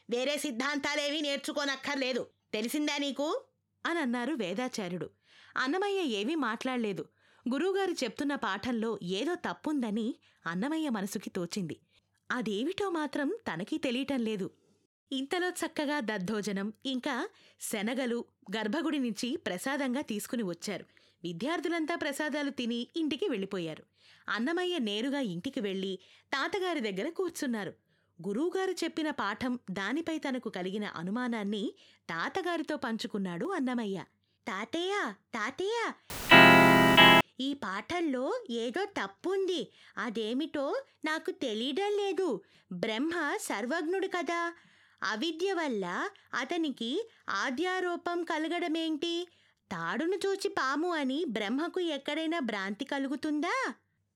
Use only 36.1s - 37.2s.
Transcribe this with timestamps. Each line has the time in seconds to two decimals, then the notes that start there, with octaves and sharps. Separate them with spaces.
36.31 C3 F3 G#3 E4
36.97 C3 F3 G#3 E4